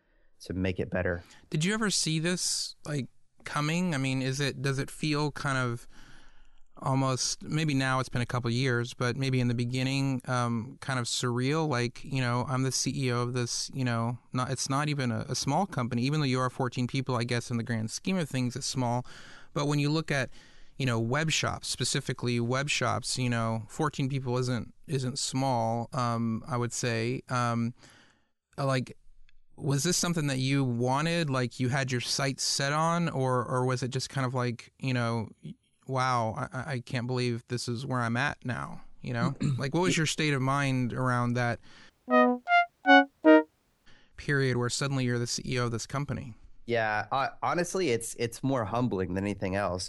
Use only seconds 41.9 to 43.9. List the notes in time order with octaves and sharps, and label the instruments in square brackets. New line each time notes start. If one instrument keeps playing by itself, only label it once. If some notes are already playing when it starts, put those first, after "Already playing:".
[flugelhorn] B3 [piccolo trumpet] D#5
[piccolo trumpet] F5
[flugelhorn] C#4 [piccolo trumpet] F#5
[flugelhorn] D#4 [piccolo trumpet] A#4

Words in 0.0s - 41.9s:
to make it better. Did you ever see this like coming? I mean, is it does it feel kind of almost maybe now it's been a couple years, but maybe in the beginning, um, kind of surreal. Like you know, I'm the CEO of this. You know, not it's not even a, a small company, even though you are 14 people. I guess in the grand scheme of things, it's small. But when you look at you know web shops specifically web shops you know 14 people isn't isn't small um i would say um like was this something that you wanted like you had your sights set on or or was it just kind of like you know wow i, I can't believe this is where i'm at now you know like what was your state of mind around that